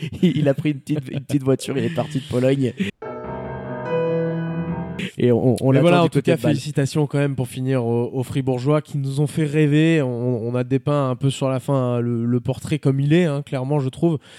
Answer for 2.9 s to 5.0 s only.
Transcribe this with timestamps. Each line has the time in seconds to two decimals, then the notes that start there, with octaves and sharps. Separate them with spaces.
3.02 B2 A4
3.24 C2
3.44 C2
3.64 B2
3.85 E3 B4
4.07 E3
4.26 E3
4.47 F2
4.67 C2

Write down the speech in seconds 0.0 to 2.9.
il a pris une petite, une petite voiture, il est parti de Pologne